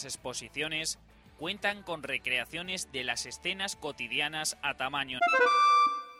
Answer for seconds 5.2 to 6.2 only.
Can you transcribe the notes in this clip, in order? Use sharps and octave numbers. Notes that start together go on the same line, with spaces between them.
F5
E6
C5
B4
D6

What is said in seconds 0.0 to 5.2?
exposiciones cuentan con recreaciones de las escenas cotidianas a tamaño